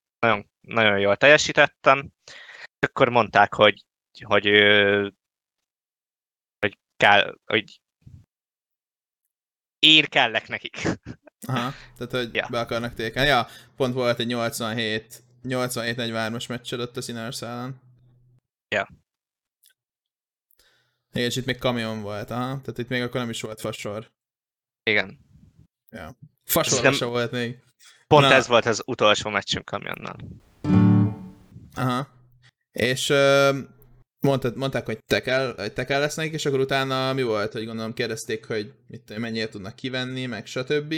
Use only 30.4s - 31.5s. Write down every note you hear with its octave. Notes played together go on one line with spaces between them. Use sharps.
A2 D3 F#3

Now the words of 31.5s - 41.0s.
Aha. És mondtad, mondták, hogy te kell, hogy te kell lesz nekik, és akkor utána mi volt, hogy gondolom kérdezték, hogy mit, mennyire tudnak kivenni, meg stb.